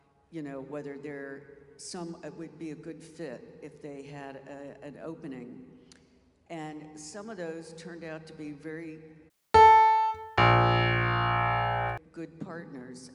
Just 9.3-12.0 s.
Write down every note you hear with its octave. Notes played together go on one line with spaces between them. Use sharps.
A4
A#1